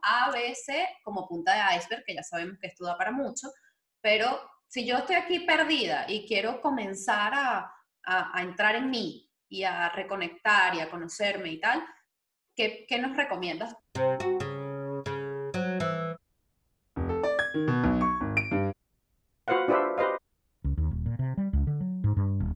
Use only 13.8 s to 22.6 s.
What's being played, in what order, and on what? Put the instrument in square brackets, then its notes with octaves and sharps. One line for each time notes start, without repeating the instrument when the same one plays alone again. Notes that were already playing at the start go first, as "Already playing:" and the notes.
[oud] C3
F#4
C#3
C#3
F#3
E3
[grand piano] F1
A4
D5
G#6
D#3
B2
B1
C#6
G#1
D7
G2
[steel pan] F4 F#4 B4 C5 F5 F#5
D4 F4 G4 B4 C5 E5
G4 B4 C5 D#5 F5
[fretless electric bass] C#2
D#2
D#1
A#2
C3
G3
C#2
D3
F#3
G#2
G2
D#1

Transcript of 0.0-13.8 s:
A, B, C como punta de iceberg, que ya sabemos que esto da para mucho, pero si yo estoy aquí perdida y quiero comenzar a, a, entrar en mí y a reconectar y a conocerme y tal, ¿qué, qué nos recomiendas?